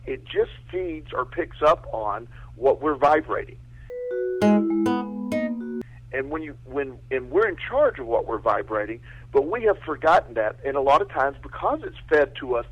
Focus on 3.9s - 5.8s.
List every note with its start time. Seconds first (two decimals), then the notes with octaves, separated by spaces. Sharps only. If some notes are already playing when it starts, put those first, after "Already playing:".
Already playing: B4
4.11 F#4
4.41 G#3 E4
4.70 G#3
4.86 B3
5.01 B3
5.32 A#3 D#4
5.60 F#4